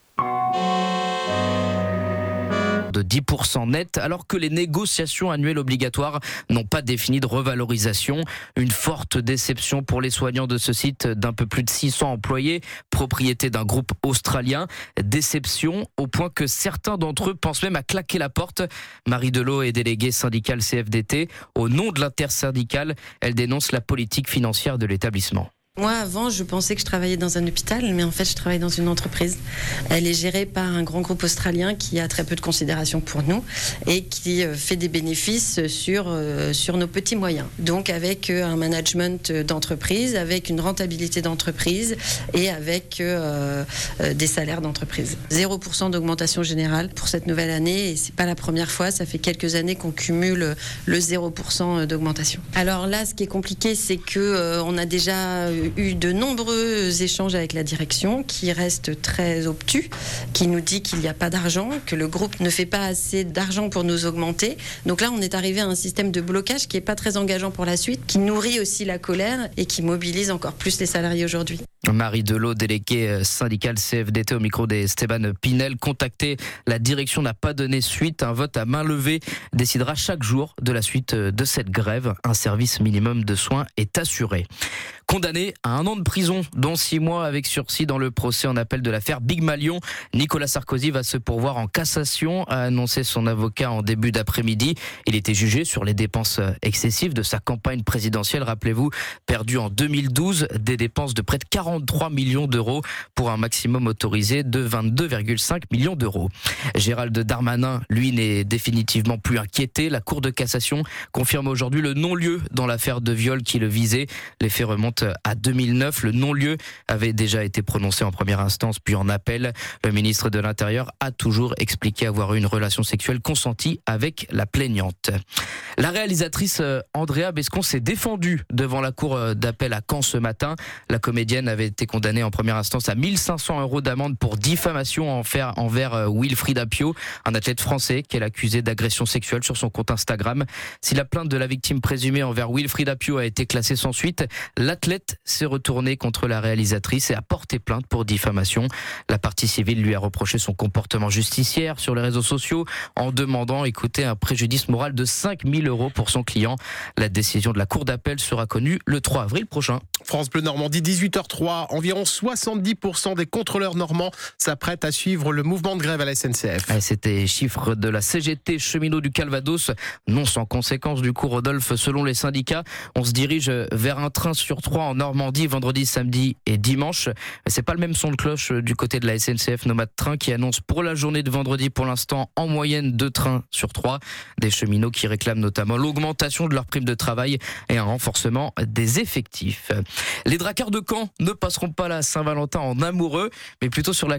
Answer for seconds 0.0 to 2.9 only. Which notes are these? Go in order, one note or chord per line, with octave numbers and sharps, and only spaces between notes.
B2 F#5 C6 C#6
F#3 A3 F#4 C5
G2 F#3 B3 D#5
G#3 E4 F#4 D5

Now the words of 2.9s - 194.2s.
de 10% net alors que les négociations annuelles obligatoires n'ont pas défini de revalorisation. Une forte déception pour les soignants de ce site d'un peu plus de 600 employés, propriété d'un groupe australien. Déception au point que certains d'entre eux pensent même à claquer la porte. Marie Delot est déléguée syndicale CFDT. Au nom de l'intersyndicale, elle dénonce la politique financière de l'établissement. Moi, avant, je pensais que je travaillais dans un hôpital, mais en fait, je travaille dans une entreprise. Elle est gérée par un grand groupe australien qui a très peu de considération pour nous et qui euh, fait des bénéfices sur, euh, sur nos petits moyens. Donc, avec euh, un management d'entreprise, avec une rentabilité d'entreprise et avec des salaires d'entreprise. 0% d'augmentation générale pour cette nouvelle année et c'est pas la première fois. Ça fait quelques années qu'on cumule le 0% d'augmentation. Alors là, ce qui est compliqué, c'est que on a déjà de nombreux échanges avec la direction qui reste très obtus, qui nous dit qu'il n'y a pas d'argent, que le groupe ne fait pas assez d'argent pour nous augmenter. Donc là, on est arrivé à un système de blocage qui n'est pas très engageant pour la suite, qui nourrit aussi la colère et qui mobilise encore plus les salariés aujourd'hui. Marie Delot, déléguée euh, syndicale CFDT au micro d'Esteban Pinel, contacté. La direction n'a pas donné suite. Un vote à main levée décidera chaque jour de la suite euh, de cette grève. Un service minimum de soins est assuré condamné à un an de prison, dont six mois avec sursis dans le procès en appel de l'affaire Big Malion. Nicolas Sarkozy va se pourvoir en cassation, a annoncé son avocat en début d'après-midi. Il était jugé sur les dépenses excessives de sa campagne présidentielle, rappelez-vous, perdu en 2012, des dépenses de près de 43 millions d'euros pour un maximum autorisé de 22,5 millions d'euros. Gérald Darmanin, lui, n'est définitivement plus inquiété. La Cour de cassation confirme aujourd'hui le non-lieu dans l'affaire de viol qui le visait. Les faits remontent à 2009. Le non-lieu avait déjà été prononcé en première instance puis en appel. Le ministre de l'Intérieur a toujours expliqué avoir eu une relation sexuelle consentie avec la plaignante. La réalisatrice euh, Andrea Bescon s'est défendue devant la cour euh, d'appel à Caen ce matin. La comédienne avait été condamnée en première instance à 1500 euros d'amende pour diffamation envers euh, Wilfried Apio, un athlète français qu'elle accusait d'agression sexuelle sur son compte Instagram. Si la plainte de la victime présumée envers Wilfried Apio a été classée sans suite, l'athlète s'est retourné contre la réalisatrice et a porté plainte pour diffamation. La partie civile lui a reproché son comportement justicière sur les réseaux sociaux en demandant, écoutez, un préjudice moral de 5000 euros pour son client. La décision de la Cour d'appel sera connue le 3 avril prochain. France Bleu Normandie, 18h03. Environ 70% des contrôleurs normands s'apprêtent à suivre le mouvement de grève à la SNCF. C'était chiffre de la CGT cheminot du Calvados. Non sans conséquence du coup, Rodolphe, selon les syndicats, on se dirige vers un train sur trois en Normandie vendredi, samedi et dimanche. C'est pas le même son de cloche du côté de la SNCF Nomade Train qui annonce pour la journée de vendredi pour l'instant en moyenne deux trains sur trois. Des cheminots qui réclament notamment l'augmentation de leur prime de travail et un renforcement des effectifs. Les Dracars de Caen ne passeront pas la Saint-Valentin en amoureux, mais plutôt sur la